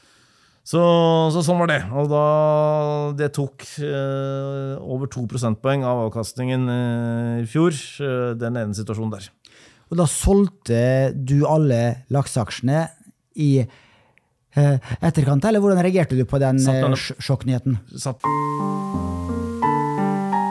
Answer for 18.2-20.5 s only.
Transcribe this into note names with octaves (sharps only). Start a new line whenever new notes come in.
D3 A#5 C6
G3
F2
A#3
D3 A5 B5
G3
G#5 A#5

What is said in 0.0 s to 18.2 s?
Så, så, sånn var det. Og da Det tok eh, over to prosentpoeng av avkastningen eh, i fjor, eh, den ene situasjonen der. Og da solgte du alle lakseaksjene i eh, etterkant, eller hvordan reagerte du på den eh, sj- sjokknyheten?